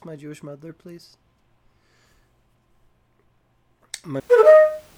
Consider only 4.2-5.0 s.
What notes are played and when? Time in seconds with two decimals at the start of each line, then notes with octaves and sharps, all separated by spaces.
4.30 B4
4.37 A4
4.44 D#5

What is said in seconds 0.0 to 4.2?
my Jewish mother, please? My